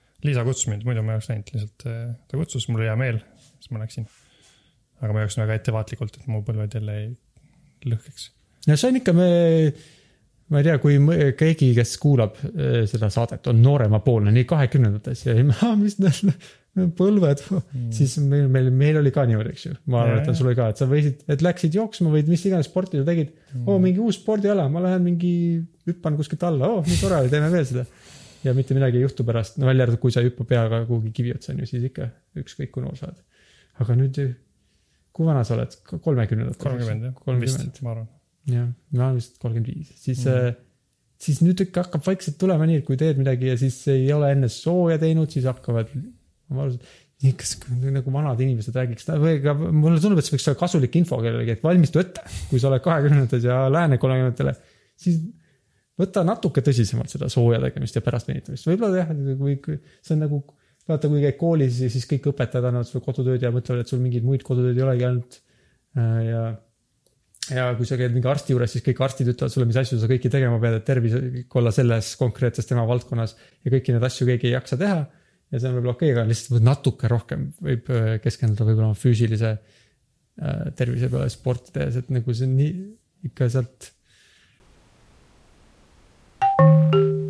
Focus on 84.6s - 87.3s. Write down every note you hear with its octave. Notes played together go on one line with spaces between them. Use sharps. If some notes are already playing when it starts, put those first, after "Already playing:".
G5
D#3
G4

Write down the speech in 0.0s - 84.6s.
Liisa kutsus mind, muidu ma ei oleks läinud, lihtsalt äh, ta kutsus, mul oli hea meel, siis ma läksin. aga ma jooksin väga ettevaatlikult, et mu põlved jälle ei lõhkeks. no see on ikka me, ma ei tea, kui keegi, kes kuulab eh, seda saadet, on nooremapoolne, nii kahekümnendates ja ma, mis need põlved mm., siis meil, meil, meil oli ka niimoodi, eks ju. ma Jaa, mäletan jaa. sul ka, et sa võisid, et läksid jooksma või mis iganes sporti sa tegid mm.. oo, mingi uus spordiala, ma lähen mingi, hüppan kuskilt alla, oo, nii tore, teeme veel seda. ja mitte midagi ei juhtu pärast, no välja arvatud, kui sa ei hüppa peaga kuhugi kivi otsa, on ju, siis ikka ükskõik kui noor sa oled. aga nüüd, kui vana sa oled? kolmekümnendatel? kolmkümmend jah, kolmkümmend ma arvan. jah, ma olen vist kolmkümmend viis, siis mm., siis nüüd ikka hakkab vaikselt tulema nii, et kui teed midagi ja siis ei ole enne sooja teinud, siis hakkavad. Ma arvan, nii kas nagu vanad inimesed räägiks, või ka mulle tundub, et see võiks olla kasulik info kellelegi, et valmistu ette, kui sa oled kahekümnendates ja lähened kolmekümnendatele, siis võta natuke tõsisemalt seda sooja tegemist ja pärast venitamist, võib-olla jah, kui see on nagu vaata, kui käid koolis ja siis kõik õpetajad annavad sulle kodutööd ja mõtlevad, et sul mingeid muid kodutööd ei olegi ainult. ja, ja kui sa käid mingi arsti juures, siis kõik arstid ütlevad sulle, mis asju sa kõiki tegema pead, et tervislik olla selles konkreetses tema valdkonnas ja kõiki neid asju keegi ei jaksa teha. Ja see on võib-olla okei okay,, aga lihtsalt natuke rohkem võib äh, keskenduda võib-olla oma füüsilise äh, tervise peale sporti tehes, et nagu see on nii ikka sealt